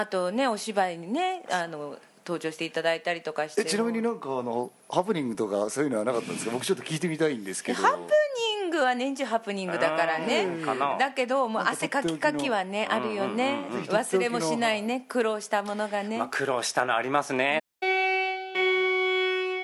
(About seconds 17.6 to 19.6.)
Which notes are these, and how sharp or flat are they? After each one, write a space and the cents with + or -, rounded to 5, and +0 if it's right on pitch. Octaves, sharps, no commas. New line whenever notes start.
F#4 +40
F#4 +10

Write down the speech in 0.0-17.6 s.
あとねお芝居にねあの登場していただいたりとかしてえちなみになんかあのハプニングとかそういうのはなかったんですか？僕ちょっと聞いてみたいんですけど。ハプニングは年中ハプニングだからね。だけどもう汗かきかきはねあるよね。うんうんうん忘れもしないね。苦労したものがね。まあ、苦労したのありますね。